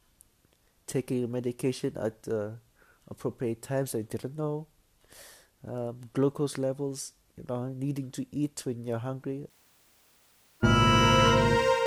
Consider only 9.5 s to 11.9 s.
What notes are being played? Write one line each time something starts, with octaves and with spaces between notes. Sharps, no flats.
G#1 C#2 A#2 E4 A#4 C5 A#5 F6